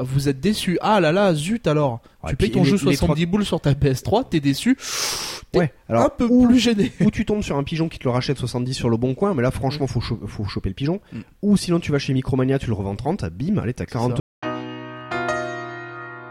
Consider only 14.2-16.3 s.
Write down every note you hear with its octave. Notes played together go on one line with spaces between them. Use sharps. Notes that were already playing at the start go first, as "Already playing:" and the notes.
B2 D#4
B2 F4
D#5